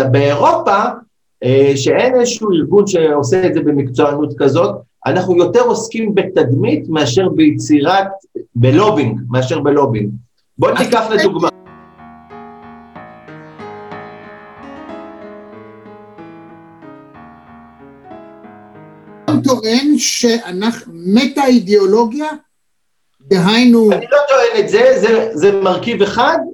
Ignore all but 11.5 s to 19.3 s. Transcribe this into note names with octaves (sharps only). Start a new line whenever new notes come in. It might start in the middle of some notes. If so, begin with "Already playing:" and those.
Already playing: F#3 E4
D#2
D#2
D#2 G#4
D#2
A1
D#3
G#2 G#4
A1
G#3
D#2
C#4
D#4
G#3 E4
G#3
A2
G#3
E3
E3
C#3 D#4
D#2
D#2
C#3
F#4
G#3 E4
G#2
D#3
G#3